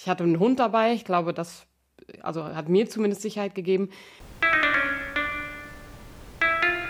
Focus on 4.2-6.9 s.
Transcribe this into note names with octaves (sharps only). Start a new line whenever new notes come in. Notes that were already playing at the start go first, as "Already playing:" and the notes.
E4
D#4
D4
C#4
D4
E4
F4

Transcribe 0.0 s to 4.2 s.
Ich hatte einen Hund dabei, ich glaube, das also hat mir zumindest Sicherheit gegeben,